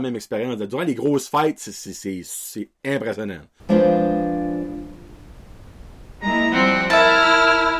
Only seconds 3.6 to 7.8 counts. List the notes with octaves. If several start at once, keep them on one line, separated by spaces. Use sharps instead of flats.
F3 G#3 D4 F4 B4 C5
G#3 A#3 E4 A#5
F3 G3 C4 F#5
E4 A#4 E5 A5 F6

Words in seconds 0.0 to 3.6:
la même expérience. Durant les grosses fêtes, c'est, impressionnant.